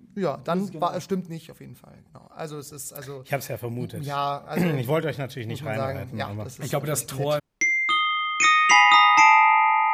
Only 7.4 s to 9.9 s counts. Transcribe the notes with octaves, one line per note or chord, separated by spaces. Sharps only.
C7
D#6 G7
D#6 A#6 C#7 D#7
G#5 B5 B6 C7 F7
A#5 D#6
A5 C7 D7